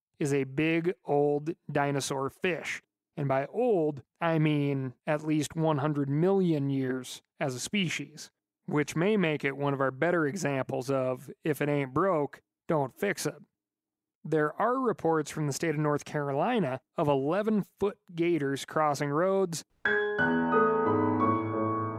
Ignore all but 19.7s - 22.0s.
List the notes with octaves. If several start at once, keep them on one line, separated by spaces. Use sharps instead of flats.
G#3 G#6
E2 F#6
A3 D#6
G#2 B5
A2 C#6
A2